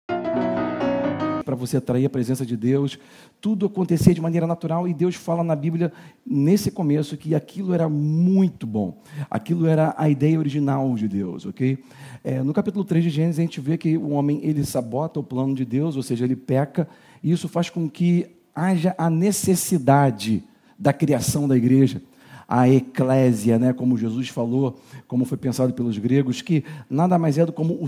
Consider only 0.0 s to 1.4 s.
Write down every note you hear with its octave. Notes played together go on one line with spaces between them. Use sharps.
B1 F4
E4
B2 F#3
E4
B1 D#4
B2 F#3 C#4
G#1 D4
D#4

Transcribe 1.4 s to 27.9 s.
para você atrair a presença de Deus, tudo acontecia de maneira natural e Deus fala na Bíblia nesse começo que aquilo era muito bom, aquilo era a ideia original de Deus, ok? É, no capítulo 3 de Gênesis a gente vê que o homem ele sabota o plano de Deus, ou seja, ele peca e isso faz com que haja a necessidade da criação da igreja, a eclésia, né, como Jesus falou, como foi pensado pelos gregos, que nada mais é do como o